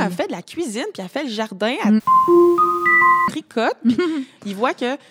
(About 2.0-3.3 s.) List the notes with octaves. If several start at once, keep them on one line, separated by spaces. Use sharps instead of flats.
C6
F4
D#6
B6
C6